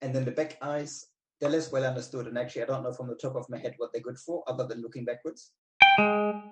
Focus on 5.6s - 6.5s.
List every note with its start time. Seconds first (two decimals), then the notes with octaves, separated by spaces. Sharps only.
5.82 G5
5.98 G#3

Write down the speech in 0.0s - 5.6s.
And then the back eyes they're less well understood. And actually, I don't know from the top of my head what they're good for, other than looking backwards.